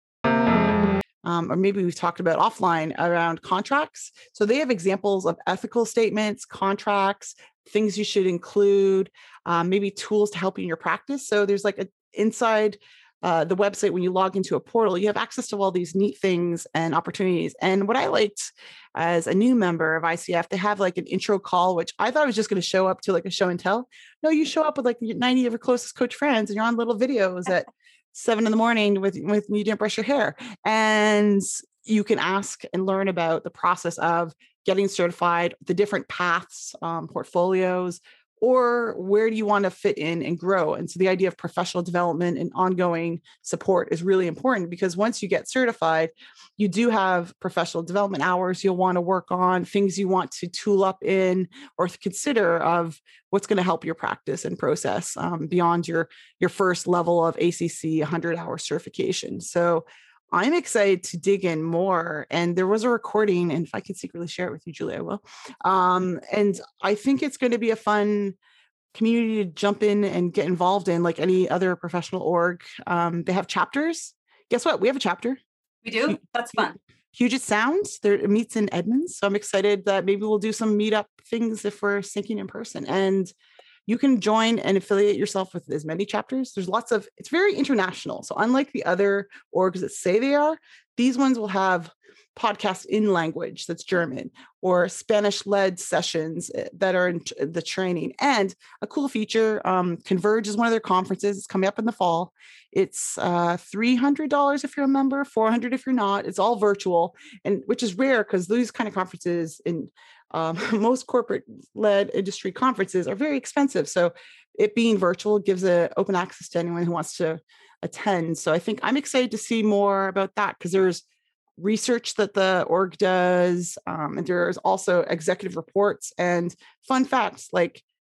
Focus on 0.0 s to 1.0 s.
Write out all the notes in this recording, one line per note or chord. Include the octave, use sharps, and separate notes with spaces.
C3 A#3
F2
G#3
F2
G3